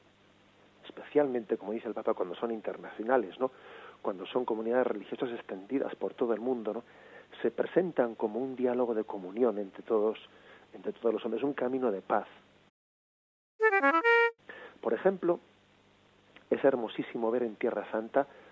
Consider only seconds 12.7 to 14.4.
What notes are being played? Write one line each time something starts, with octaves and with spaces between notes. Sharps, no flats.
A4
G4
C#4
E4
A#4